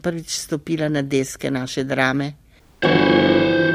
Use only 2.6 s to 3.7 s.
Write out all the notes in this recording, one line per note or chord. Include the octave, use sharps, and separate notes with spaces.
G1 E3 F3 F#4 C5 C#5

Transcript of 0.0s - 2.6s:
prvič stopila na deske naše drame,